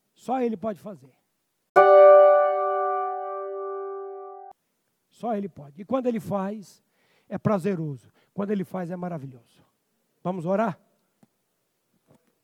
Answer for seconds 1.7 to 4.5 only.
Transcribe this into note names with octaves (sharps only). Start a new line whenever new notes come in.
G4 D5 F#5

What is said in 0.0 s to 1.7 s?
Só Ele pode fazer.